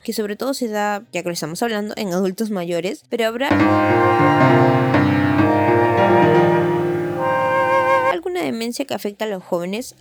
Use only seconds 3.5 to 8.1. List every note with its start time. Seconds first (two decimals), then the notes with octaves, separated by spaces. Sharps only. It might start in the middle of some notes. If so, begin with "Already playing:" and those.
3.51 G2
3.59 G#2 F4 C5 G5 A#5
3.90 A#2
4.19 D3
4.40 C3
4.49 A#2
4.94 G2
5.38 G#2 F4 A#4 D5 G#5
5.67 A#2
5.97 G3
6.10 F3
6.22 D#3
6.35 F3
7.16 C5 G5 A#5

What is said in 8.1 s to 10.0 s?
alguna demencia que afecta a los jóvenes?